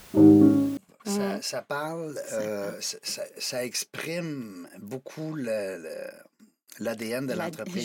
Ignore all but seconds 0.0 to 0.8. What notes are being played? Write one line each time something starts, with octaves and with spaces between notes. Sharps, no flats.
G#2 D#3 G3 D#4
C#4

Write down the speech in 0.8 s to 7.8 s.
Mm. Ça, parle, euh, ça, exprime beaucoup l'ADN de l'entreprise.